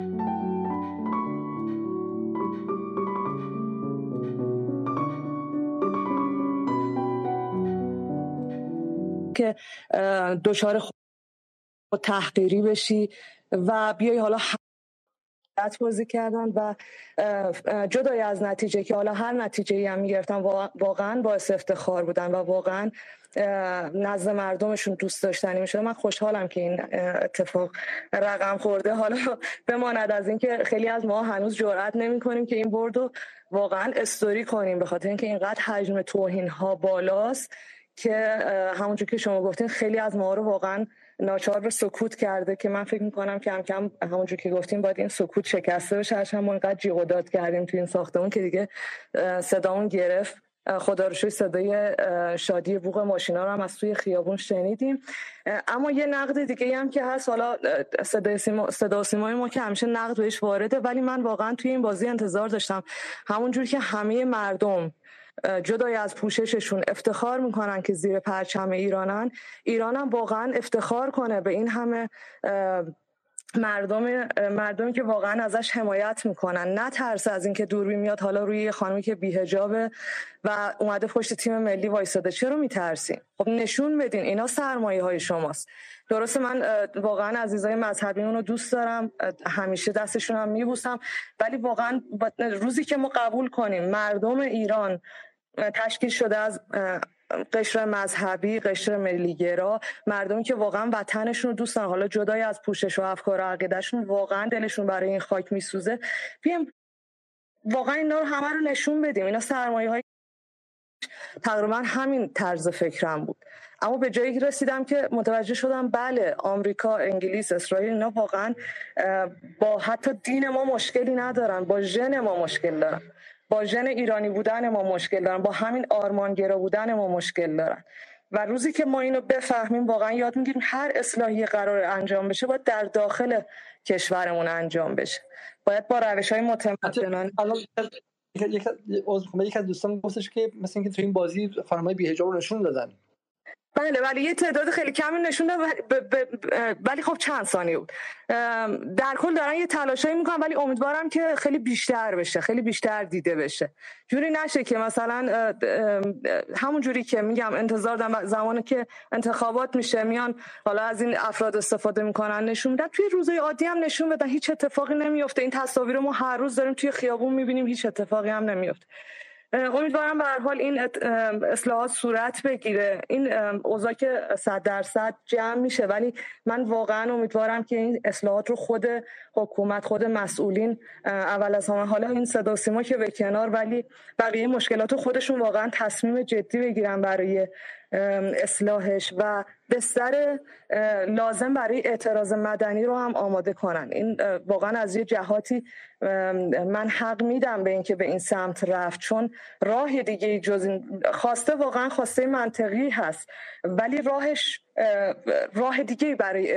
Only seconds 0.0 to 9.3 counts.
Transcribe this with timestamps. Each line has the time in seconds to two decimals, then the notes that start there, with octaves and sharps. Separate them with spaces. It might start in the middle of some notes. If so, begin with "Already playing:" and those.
Already playing: F#2 F#5
0.13 A3
0.19 A5
0.27 G5
0.41 F#2
0.65 A5
0.70 D4 B5
0.98 A3
1.06 B5
1.13 C#6
1.26 D3
1.55 A2
1.84 F#3
2.12 A2
2.35 B5
2.40 G3 C#6
2.68 G3 D6
2.97 G3 C#6
3.07 B5
3.16 C#6
3.25 C#3 D6
3.54 A3
3.82 C#3
4.11 B2
4.39 B2
4.68 C#4
4.86 D6
4.97 D3 C#6
5.25 D4
5.53 D4
5.82 G3 D6
5.94 C#6
6.06 C#4 B5
6.17 C#6
6.39 C#4
6.67 B2 B5
6.96 B2 G5
7.23 B2 F#5
7.52 F#2
7.80 B3
8.09 D3
8.37 B3
8.66 E3
8.94 F#2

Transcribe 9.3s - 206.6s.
که دچار تحقیری بشی و بیای حالا بازی کردن و جدای از نتیجه که حالا هر نتیجه هم می‌گرفتن واقعا باعث افتخار بودن و واقعا نزد مردمشون دوست داشتنی میشه من خوشحالم که این اتفاق رقم خورده. حالا بماند از اینکه خیلی از ما هنوز جرئت نمی کنیم که این برد رو واقعا استوری کنیم به خاطر اینکه اینقدر حجم توهین ها بالاست که همونجور که شما گفتین خیلی از ما رو واقعا ناچار به سکوت کرده که من فکر می‌کنم کم کم همونجور که گفتیم باید این سکوت شکسته بشه. هرچند ما اینقدر جیغ داد کردیم تو این ساختمون که دیگه صدامون گرفت. خدا رو صدای شادی بوق ماشینا رو هم از توی خیابون شنیدیم. اما یه نقد دیگه هم که هست حالا صدای سیما صدا سیمای ما که همیشه نقد بهش وارده ولی من واقعا توی این بازی انتظار داشتم. همونجور که همه مردم جدای از پوشششون افتخار می‌کنن که زیر پرچم ایرانن. ایرانم واقعا افتخار کنه به این همه مردم مردمی که واقعا ازش حمایت می‌کنن. نه ترس از اینکه دوربین میاد حالا روی خانمی که بیهجابه و اومده پشت تیم ملی وایساده. چرا میترسین خب نشون بدین اینا سرمایه های شماست. درسته من واقعا عزیزای مذهبی رو دوست دارم. همیشه دستشون هم میبوسم. ولی واقعا روزی که ما قبول کنیم مردم ایران تشکیل شده از قشر مذهبی قشر ملیگرا. مردمی که واقعا وطنشون رو دوست دارن. حالا جدای از پوشش و افکار و عقیدهشون واقعا دلشون برای این خاک میسوزه. بیم واقعا اینا رو همه رو نشون بدیم. اینا سرمایه های تقریبا همین طرز فکرم بود. اما به جایی رسیدم که متوجه شدم بله آمریکا انگلیس اسرائیل اینا واقعا با حتی دین ما مشکلی ندارن. با ژن ما مشکل دارن. با ژن ایرانی بودن ما مشکل دارن با همین آرمانگرا بودن ما مشکل دارن. و روزی که ما اینو بفهمیم واقعا یاد می‌گیریم هر اصلاحی قرار انجام بشه باید در داخل کشورمون انجام بشه. باید با روش های متمدنانه یک از دوستان گفتش که مثل اینکه تو این بازی خانمای بی‌حجاب رو نشون دادن. بله ولی یه تعداد خیلی کمی نشون ولی خب چند ثانیه بود. در کل دارن یه تلاشایی می‌کنن ولی امیدوارم که خیلی بیشتر بشه خیلی بیشتر دیده بشه. جوری نشه که مثلا همون جوری که میگم انتظار دارم زمانی که انتخابات میشه میان حالا از این افراد استفاده می‌کنن نشون میدن. توی روزهای عادی هم نشون بدن هیچ اتفاقی نمیفته این تصاویر رو ما هر روز داریم توی خیابون می‌بینیم هیچ اتفاقی هم نمیفته امیدوارم به هر حال این اصلاحات صورت بگیره. این اوضاع که صد درصد جمع میشه ولی من واقعا امیدوارم که این اصلاحات رو خود حکومت خود مسئولین اول از همه حالا این صدا سیما که به کنار ولی بقیه مشکلات خودشون واقعا تصمیم جدی بگیرن برای اصلاحش و بستر لازم برای اعتراض مدنی رو هم آماده کنن. این واقعا از یه جهاتی من حق میدم به اینکه به این سمت رفت چون راه دیگه جز این خواسته واقعا خواسته منطقی هست. ولی راهش راه دیگه برای